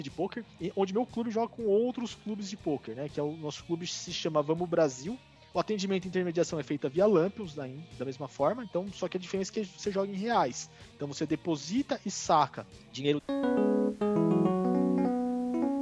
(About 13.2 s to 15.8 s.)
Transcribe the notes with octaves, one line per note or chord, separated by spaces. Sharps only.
C#4 C#5
B3 B4
G#3 G#4
G#3 G#4
E3 E4
F#3 F#4
F#3 F#4
B3
C#4
C#4
B3
E4
C#4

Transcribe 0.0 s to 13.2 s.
de poker, onde meu clube joga com outros clubes de poker, né? Que é o nosso clube se chama Vamos Brasil, O atendimento e intermediação é feita via Lampions, da, da mesma forma, então só que a diferença é que você joga em reais. Então você deposita e saca dinheiro